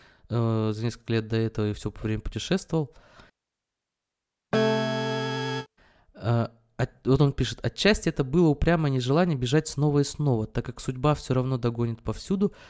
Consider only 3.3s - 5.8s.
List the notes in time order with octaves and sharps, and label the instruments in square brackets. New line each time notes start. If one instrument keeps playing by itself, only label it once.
[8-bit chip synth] C3 A4 G#6 [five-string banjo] A3